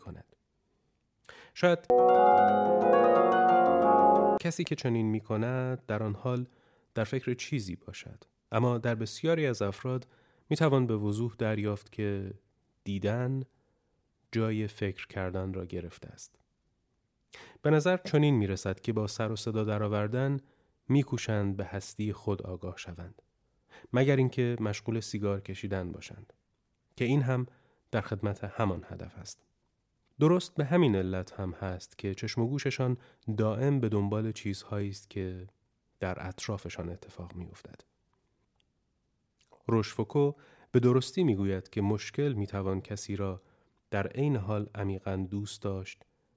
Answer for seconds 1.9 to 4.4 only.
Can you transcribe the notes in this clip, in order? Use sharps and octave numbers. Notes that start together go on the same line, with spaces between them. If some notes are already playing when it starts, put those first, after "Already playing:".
Already playing: B2
F#3
F5
G#3 F#5
F5
G#2
F#5
G#2 F#5
F3
A#2 B4
C#5
A#2
D#5
F#3 F5
F#3 F#5
F3 F5
F#2
G#3
C#3
G#3